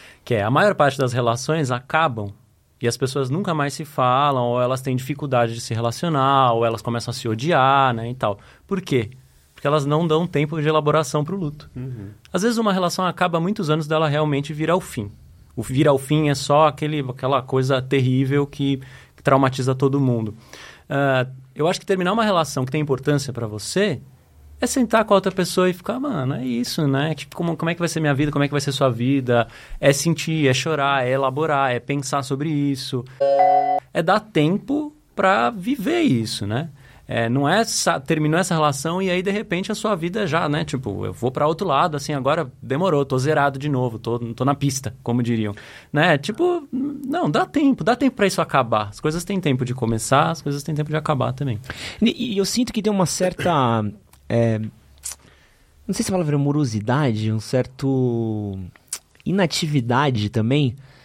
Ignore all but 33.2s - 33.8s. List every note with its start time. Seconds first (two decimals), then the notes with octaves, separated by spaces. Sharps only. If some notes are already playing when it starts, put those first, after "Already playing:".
Already playing: C#3 C#5
33.39 F#5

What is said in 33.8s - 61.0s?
é dar tempo para viver isso, né? É, não é terminou essa relação e aí de repente a sua vida já, né? Tipo, eu vou para outro lado, assim, agora demorou, tô zerado de novo, tô, tô na pista, como diriam, né? Tipo, não, dá tempo, dá tempo para isso acabar. As coisas têm tempo de começar, as coisas têm tempo de acabar também. E, e eu sinto que tem uma certa é não sei se a palavra é morosidade, um certo inatividade também,